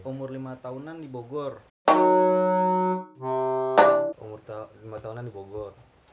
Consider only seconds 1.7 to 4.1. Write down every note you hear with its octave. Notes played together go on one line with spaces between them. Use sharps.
D#3 F#3
C3
E3 D4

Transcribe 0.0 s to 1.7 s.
Umur 5 tahunan di Bogor.